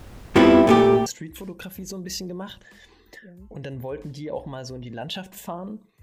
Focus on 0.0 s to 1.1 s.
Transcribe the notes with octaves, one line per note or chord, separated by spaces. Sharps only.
F2 F3 G3 B3 C4 E4
A#2 A3 G4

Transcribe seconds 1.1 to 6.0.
Streetfotografie so ein bisschen gemacht. Und dann wollten die auch mal so in die Landschaft fahren